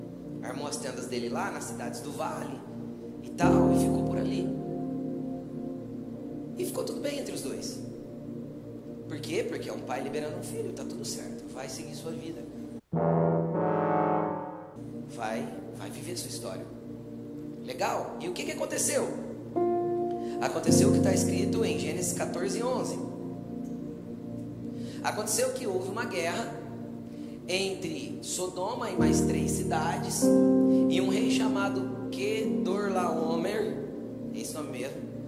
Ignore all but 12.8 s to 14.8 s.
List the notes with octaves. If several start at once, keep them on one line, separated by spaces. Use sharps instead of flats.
E2 G2 A#2 E3
G#2 D3 F#3